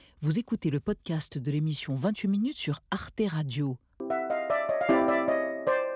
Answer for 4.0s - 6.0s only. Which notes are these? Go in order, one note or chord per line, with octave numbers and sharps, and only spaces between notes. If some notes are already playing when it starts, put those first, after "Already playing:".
Already playing: C4 E4 G4
E5 F#5
D#5 F5
D5 E5
C#5 D#5
F5
C4 E4 G4 D5 E5
D5 E5
C#5 D#5
C5 D5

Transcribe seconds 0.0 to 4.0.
Vous écoutez le podcast de l'émission 28 minutes sur Arte Radio.